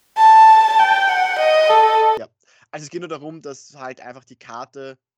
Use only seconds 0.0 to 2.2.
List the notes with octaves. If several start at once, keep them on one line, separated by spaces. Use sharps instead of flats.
A5
G5
F#5
D#5
A4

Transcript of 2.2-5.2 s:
Also es geht nur darum, dass halt einfach die Karte